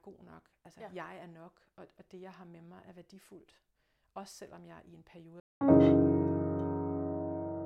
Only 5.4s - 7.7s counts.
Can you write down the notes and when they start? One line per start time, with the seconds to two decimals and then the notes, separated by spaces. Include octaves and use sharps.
5.61 C#4
5.68 F#2 C#3 E3 D#4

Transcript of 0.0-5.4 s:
god nok. Altså, ja. jeg er nok, og, og det, jeg har med mig, er værdifuldt. Også selvom jeg i en periode